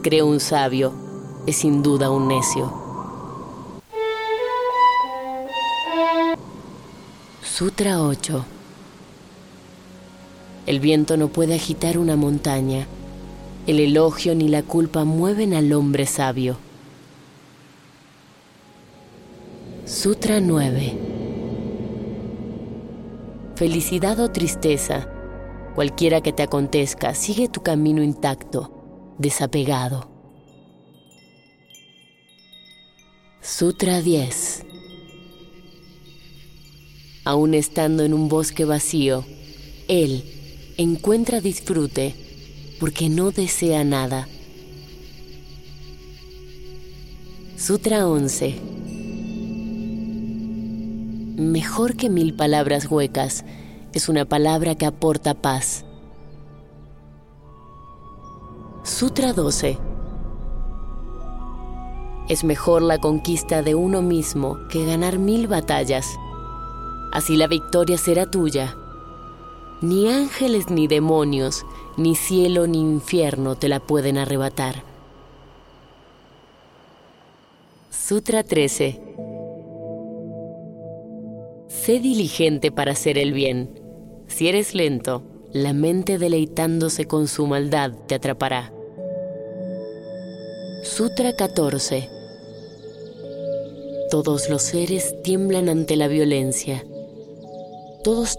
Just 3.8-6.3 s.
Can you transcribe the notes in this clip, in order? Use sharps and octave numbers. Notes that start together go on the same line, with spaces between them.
A4
B4
B5
C4
A#5
E4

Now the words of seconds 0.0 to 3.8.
cree un sabio es sin duda un necio.